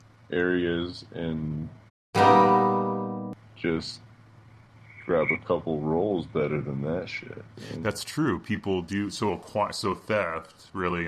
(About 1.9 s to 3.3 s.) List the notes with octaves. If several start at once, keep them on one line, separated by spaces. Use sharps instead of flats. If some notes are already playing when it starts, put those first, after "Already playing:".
A#2 G3 B3 D#4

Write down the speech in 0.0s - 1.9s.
areas and